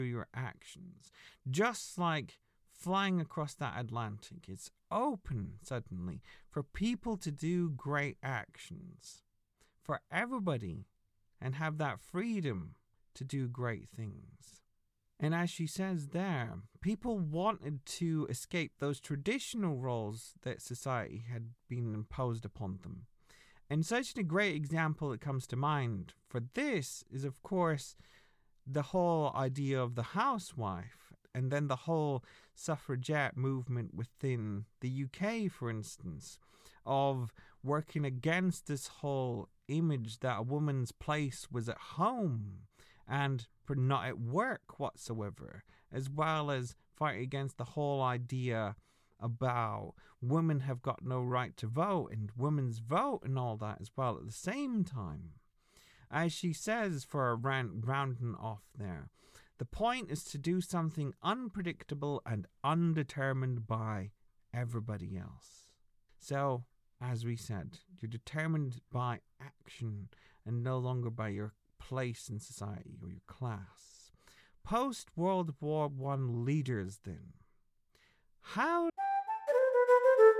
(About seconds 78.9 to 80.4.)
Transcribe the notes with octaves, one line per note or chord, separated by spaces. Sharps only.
G5
A5
D5
B4
C5
B4
B4
C5
A4